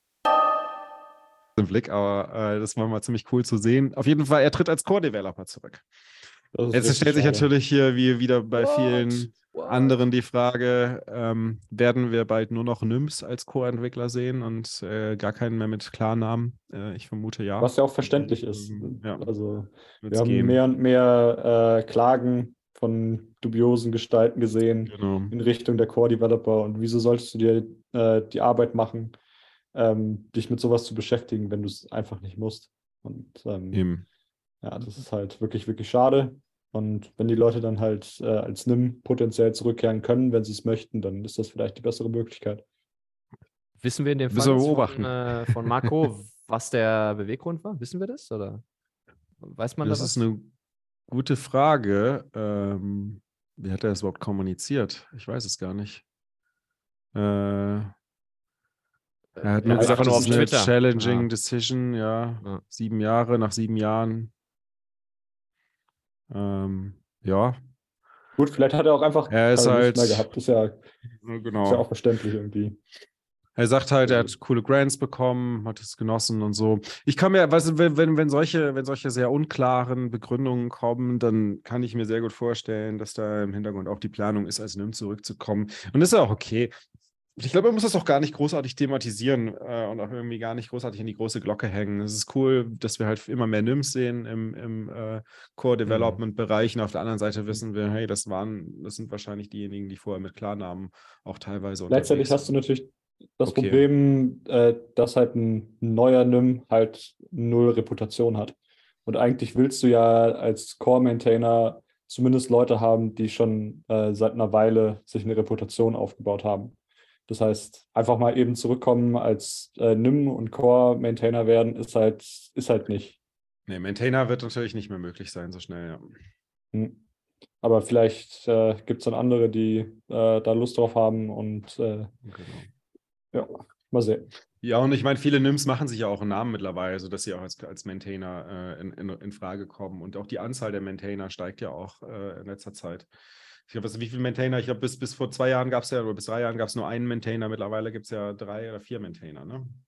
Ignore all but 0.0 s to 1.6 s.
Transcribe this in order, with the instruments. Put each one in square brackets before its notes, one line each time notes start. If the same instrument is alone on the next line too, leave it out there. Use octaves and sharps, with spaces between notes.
[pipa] D5 D#5 G5 A5